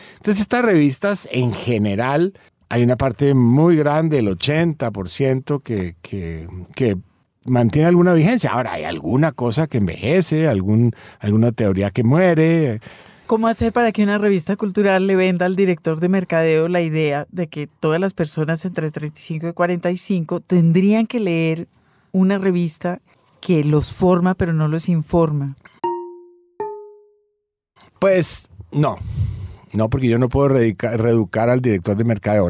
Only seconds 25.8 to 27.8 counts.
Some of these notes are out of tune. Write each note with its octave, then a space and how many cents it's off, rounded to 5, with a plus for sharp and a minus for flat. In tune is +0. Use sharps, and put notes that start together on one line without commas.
F4 +10 A#5 +0
G#4 +0 A5 -15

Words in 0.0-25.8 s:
Entonces, estas revistas en general, hay una parte muy grande, el 80%, que, que, que mantiene alguna vigencia. Ahora, hay alguna cosa que envejece, algún, alguna teoría que muere. ¿Cómo hacer para que una revista cultural le venda al director de mercadeo la idea de que todas las personas entre 35 y 45 tendrían que leer una revista que los forma pero no los informa?